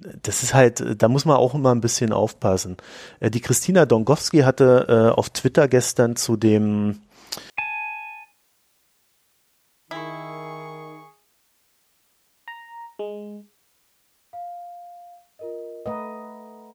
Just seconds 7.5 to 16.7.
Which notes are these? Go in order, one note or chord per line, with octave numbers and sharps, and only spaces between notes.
G#5 A5
D#3 E4 G#4 C#6
A#5
G#3
F5
F4 A#4 D#5
A3 B4 D#5 F#5 A#5